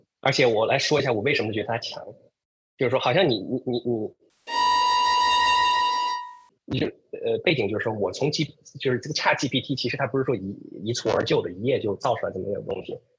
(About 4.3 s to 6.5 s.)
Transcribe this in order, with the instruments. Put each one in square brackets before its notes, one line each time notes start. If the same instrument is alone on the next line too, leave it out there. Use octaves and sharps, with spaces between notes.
[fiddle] A#5 B5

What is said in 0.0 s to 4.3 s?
而且我来说一下我为什么觉得它强，就是说好像你你你你